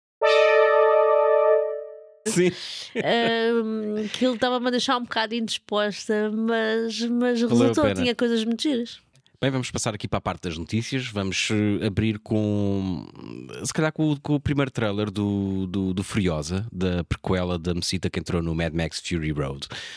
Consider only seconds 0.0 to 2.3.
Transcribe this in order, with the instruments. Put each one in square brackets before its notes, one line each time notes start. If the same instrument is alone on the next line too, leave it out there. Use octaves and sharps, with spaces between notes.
[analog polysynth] A4 D5 D#5